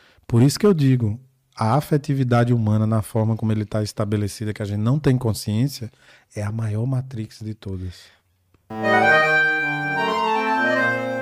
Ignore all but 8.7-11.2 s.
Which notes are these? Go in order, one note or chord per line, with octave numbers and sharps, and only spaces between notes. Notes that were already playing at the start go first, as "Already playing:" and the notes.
Already playing: A2
G3 D#5
F#5
D#3 G5
D#5
D#3 G5
D#3
D3
F#2
A3 A#5
C6
A3 A#5
A5
C4 G5
A5
A#2 G5
D#5
D5
A#2 C5
C4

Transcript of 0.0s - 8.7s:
Por isso que eu digo, a afetividade humana na forma como ele está estabelecida, que a gente não tem consciência, é a maior matrix de todas.